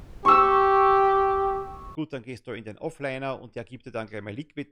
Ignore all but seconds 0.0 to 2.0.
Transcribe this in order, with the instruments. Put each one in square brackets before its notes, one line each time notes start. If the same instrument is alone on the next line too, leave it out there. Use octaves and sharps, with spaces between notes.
[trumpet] G4 [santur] C#6 E6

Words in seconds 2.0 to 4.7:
Gut, dann gehst du in den Offliner und der gibt dir dann gleich mal Liquid